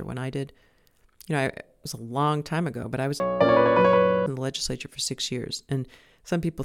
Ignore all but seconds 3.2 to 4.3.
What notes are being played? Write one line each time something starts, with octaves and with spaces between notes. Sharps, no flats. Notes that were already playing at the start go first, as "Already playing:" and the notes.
Already playing: B1 C#5
A#2 A#3 C#4 D5
C#5
B4
C#5
F#2 B4
C#5
B4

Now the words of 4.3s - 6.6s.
in the legislature for six years. And some people